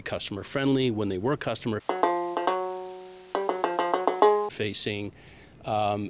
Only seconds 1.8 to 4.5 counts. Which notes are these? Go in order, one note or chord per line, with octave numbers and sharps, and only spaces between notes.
F#3
F3
F3
F#3
G3
F#3
F3
F3
F#3
F#3
G#3